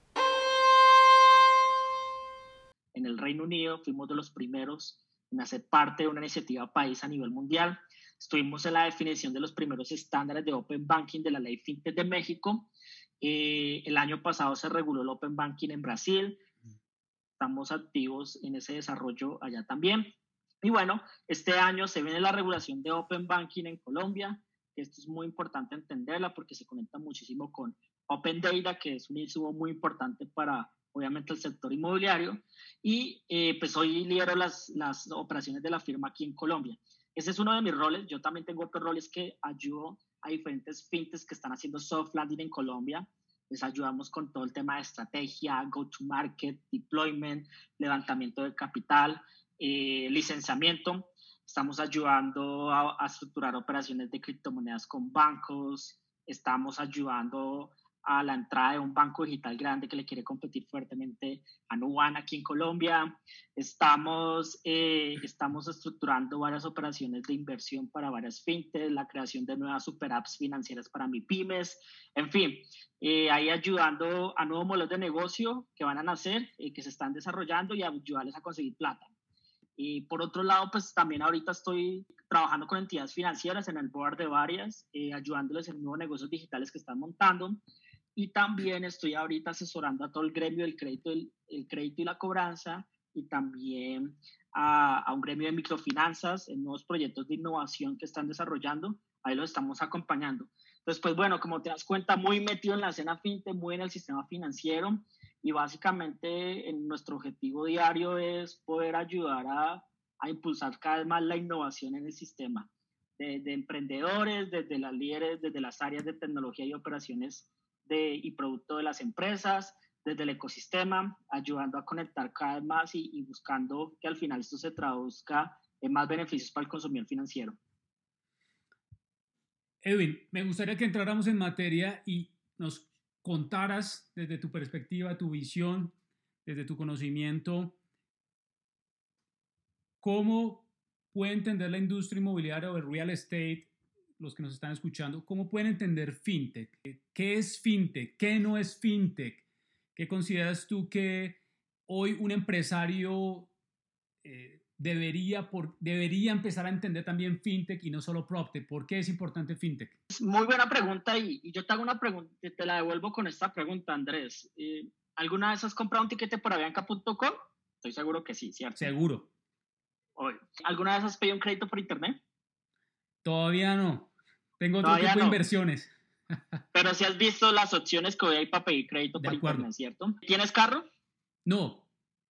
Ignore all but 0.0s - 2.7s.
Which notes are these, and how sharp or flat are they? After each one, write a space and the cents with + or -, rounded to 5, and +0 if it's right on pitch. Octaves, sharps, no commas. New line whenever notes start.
C5 +5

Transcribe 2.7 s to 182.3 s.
en el Reino Unido. Fuimos de los primeros en hacer parte de una iniciativa país a nivel mundial. Estuvimos en la definición de los primeros estándares de Open Banking de la ley FinTech de México. Eh, el año pasado se reguló el Open Banking en Brasil estamos activos en ese desarrollo allá también. Y bueno, este año se viene la regulación de Open Banking en Colombia. Esto es muy importante entenderla porque se conecta muchísimo con Open Data, que es un insumo muy importante para, obviamente, el sector inmobiliario. Y eh, pues hoy lidero las, las operaciones de la firma aquí en Colombia. Ese es uno de mis roles. Yo también tengo otros roles que ayudo a diferentes fintechs que están haciendo soft landing en Colombia. Les ayudamos con todo el tema de estrategia, go-to-market, deployment, levantamiento de capital, eh, licenciamiento. Estamos ayudando a, a estructurar operaciones de criptomonedas con bancos. Estamos ayudando a la entrada de un banco digital grande que le quiere competir fuertemente a Nuban aquí en Colombia. Estamos, eh, estamos estructurando varias operaciones de inversión para varias fintechs, la creación de nuevas super apps financieras para mi pymes, en fin, eh, ahí ayudando a nuevos modelos de negocio que van a nacer, eh, que se están desarrollando y ayudarles a conseguir plata. Y por otro lado, pues también ahorita estoy trabajando con entidades financieras en el board de varias, ayudándoles en nuevos negocios digitales que están montando y también estoy ahorita asesorando a todo el gremio del crédito, el, crédito y la cobranza y también a, a, un gremio de microfinanzas en nuevos proyectos de innovación que están desarrollando. Ahí los estamos acompañando. Entonces, pues bueno, como te das cuenta, muy metido en la escena fintech, muy en el sistema financiero y básicamente en nuestro objetivo diario es poder ayudar a, a impulsar cada vez más la innovación en el sistema de, de emprendedores, desde las líderes, desde las áreas de tecnología y operaciones y producto de las empresas, desde el ecosistema, ayudando a conectar cada vez más y, buscando que al final esto se traduzca en más beneficios para el consumidor financiero. Edwin, me gustaría que entráramos en materia y nos contaras desde tu perspectiva, tu visión, desde tu conocimiento, cómo puede entender la industria inmobiliaria o el real estate los que nos están escuchando, ¿cómo pueden entender fintech? ¿Qué es fintech? ¿Qué no es fintech? ¿Qué consideras tú que hoy un empresario eh, debería, por, debería empezar a entender también fintech y no solo PropTech? ¿Por qué es importante fintech? Muy buena pregunta y, yo te hago una pregunta, te la devuelvo con esta pregunta, Andrés. Eh, ¿Alguna vez has comprado un tiquete por avianca.com? Estoy seguro que sí, ¿cierto? Seguro. ¿Alguna vez has pedido un crédito por internet? Todavía no. Tengo otro tipo de inversiones. Pero si has visto las opciones que hoy hay para pedir crédito por internet, ¿cierto? ¿Tienes carro? No.